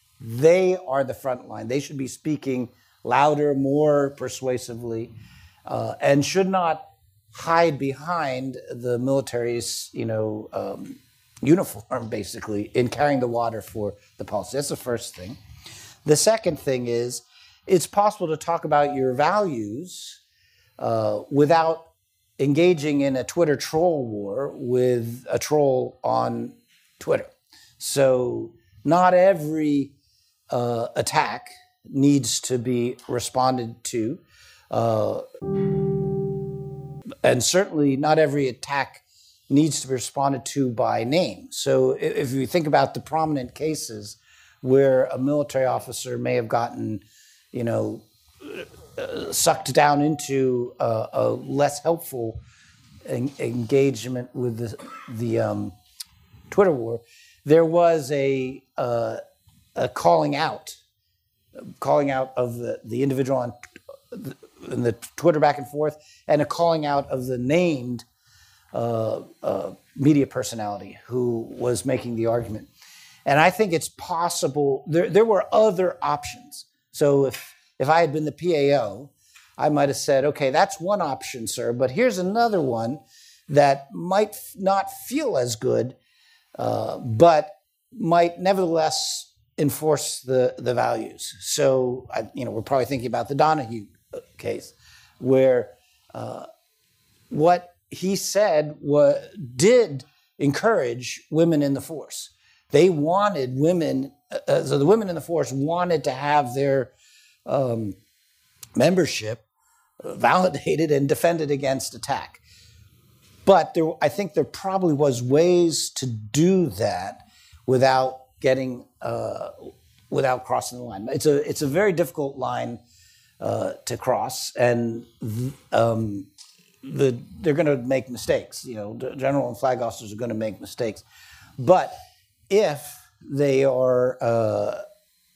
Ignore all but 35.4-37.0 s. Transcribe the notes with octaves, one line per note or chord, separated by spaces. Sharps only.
D#2 C#3 G3 G4
G4
G4